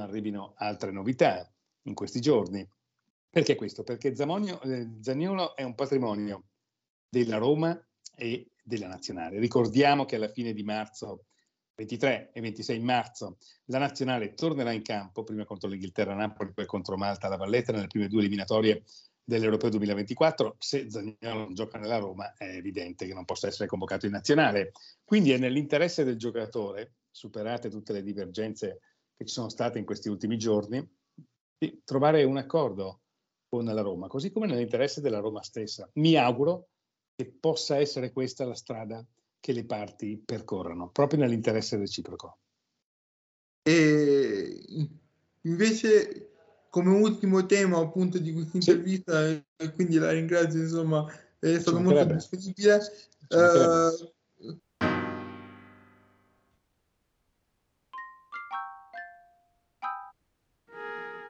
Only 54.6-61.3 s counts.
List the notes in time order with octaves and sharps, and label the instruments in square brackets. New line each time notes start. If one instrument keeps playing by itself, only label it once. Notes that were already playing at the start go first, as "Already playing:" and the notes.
[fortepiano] G2 B2 D#3 F3 F#3
[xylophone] C6 A#6
D6 F6 C7
G5 A#5 C#6 E6 G6
F5 G6 A6
G5 G#5 B5 D#6 E6 G6
[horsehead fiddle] G#4 A#4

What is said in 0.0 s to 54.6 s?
arrivino altre novità in questi giorni. Perché questo? Perché Zamonio, eh, Zagnolo è un patrimonio della Roma e della nazionale. Ricordiamo che alla fine di marzo 23 e 26 marzo la nazionale tornerà in campo, prima contro l'Inghilterra Napoli, poi contro Malta la Valletta, nelle prime due eliminatorie dell'Europeo 2024. Se Zagnolo non gioca nella Roma è evidente che non possa essere convocato in nazionale. Quindi è nell'interesse del giocatore, superate tutte le divergenze che ci sono state in questi ultimi giorni, di trovare un accordo con la Roma, così come nell'interesse della Roma stessa. Mi auguro che possa essere questa la strada che le parti percorrono, proprio nell'interesse reciproco. E invece, come ultimo tema appunto di questa intervista, sì. e quindi la ringrazio, insomma, è stato molto disponibile. Eh,